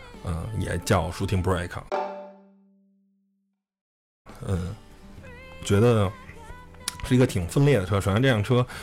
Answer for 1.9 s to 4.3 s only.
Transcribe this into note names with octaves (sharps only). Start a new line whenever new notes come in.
G3 G4 A5